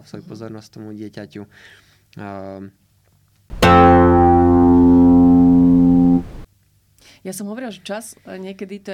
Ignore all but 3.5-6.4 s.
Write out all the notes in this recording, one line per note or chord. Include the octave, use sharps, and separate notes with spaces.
F2 C4